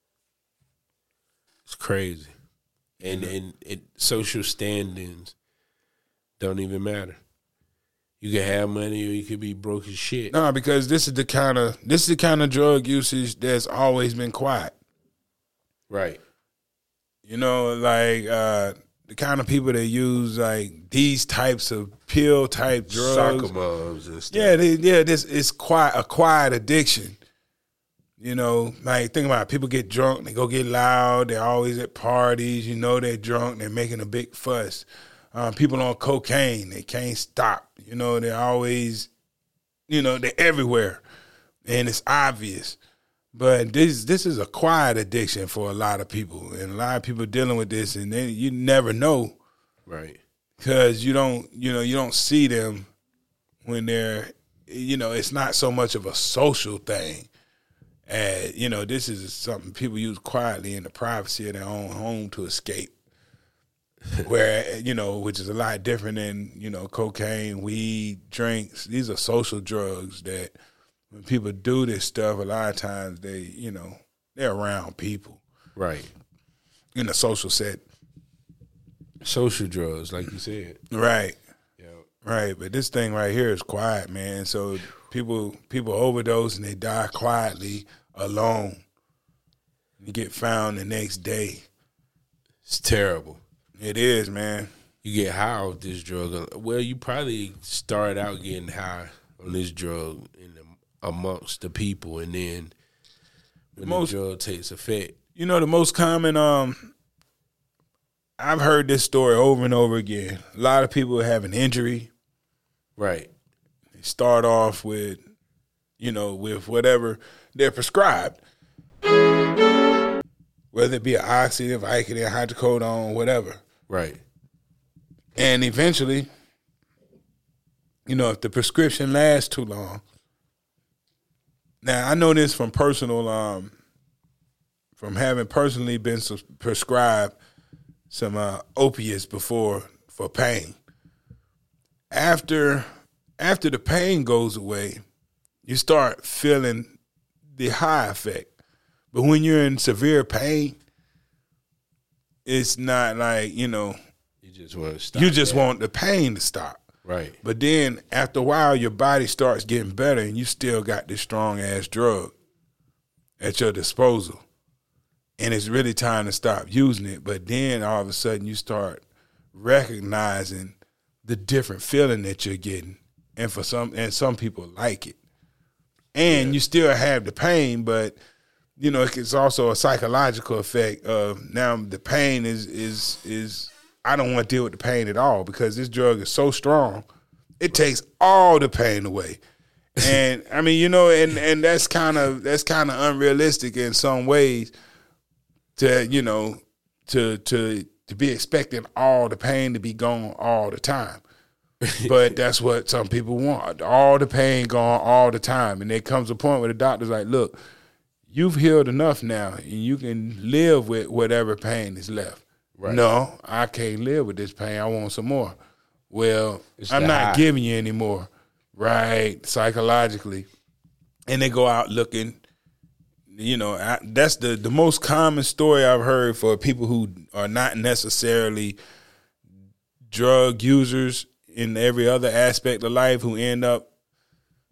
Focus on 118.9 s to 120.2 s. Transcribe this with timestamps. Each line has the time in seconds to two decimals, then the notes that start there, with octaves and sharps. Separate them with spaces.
119.05 E3 G#3 C#4 G#4
119.58 G3 A#3 C#4 A4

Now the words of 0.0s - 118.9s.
It's crazy. And and it social standings don't even matter. You can have money or you could be broke as shit. No, because this is the kind of this is the kind of drug usage that's always been quiet. Right. You know, like uh, the kind of people that use like these types of pill type drugs. Soccer moms and stuff. Yeah, they, yeah, this is quite a quiet addiction. You know, like think about it, people get drunk, they go get loud, they're always at parties, you know they're drunk, they're making a big fuss. Um, people on cocaine, they can't stop. You know, they're always, you know, they're everywhere. And it's obvious. But this this is a quiet addiction for a lot of people. And a lot of people dealing with this and then you never know Right. because you don't you know you don't see them when they're you know it's not so much of a social thing And you know this is something people use quietly in the privacy of their own home to escape where you know which is a lot different than you know cocaine weed drinks these are social drugs that when people do this stuff a lot of times they you know they're around people Right. in a social set Social drugs, like you said. right Yeah. Right, but this thing right here is quiet, man. So people people overdose and they die quietly alone. You get found the next day. It's terrible. It is, man. You get high off this drug. Well, you probably start out getting high on this drug in the, amongst the people, and then when Most- the drug takes effect, You know the most common um I've heard this story over and over again. A lot of people have an injury. right? They start off with, you know, with whatever they're prescribed,